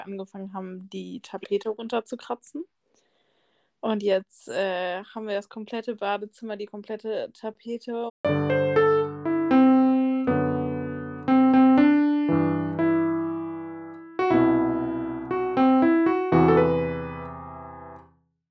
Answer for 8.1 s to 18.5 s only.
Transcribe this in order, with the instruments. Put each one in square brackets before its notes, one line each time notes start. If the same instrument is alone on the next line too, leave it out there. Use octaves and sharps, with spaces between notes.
[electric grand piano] G2 D3 D5
C5
A4
E4
C4
F#2 D3 B3
C4
C4
D4
G2 E3
E4
F#4
C2 B2 E4
F#4
C4
E4
F#4
E2 C3 E3 F#4
A4
B4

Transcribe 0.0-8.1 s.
angefangen haben, die Tapete runterzukratzen. Und jetzt äh, haben wir das komplette Badezimmer, die komplette Tapete